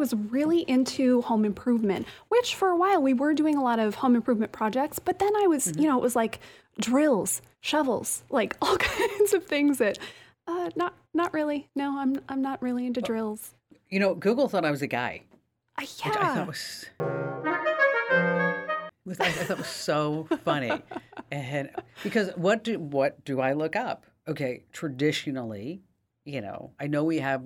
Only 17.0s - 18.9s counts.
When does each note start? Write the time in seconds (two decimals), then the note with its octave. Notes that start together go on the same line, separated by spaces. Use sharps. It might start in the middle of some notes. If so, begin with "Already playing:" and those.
Already playing: C#2 C3 D#3
17.45 D#4
17.49 F4
17.65 D#5
17.79 C#5
17.94 A#4
18.09 G2 F3 C5
18.34 C5
18.39 C#5
18.68 D#5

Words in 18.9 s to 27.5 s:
was I thought was so funny. and because what do what do I look up? Okay, traditionally you know, I know we have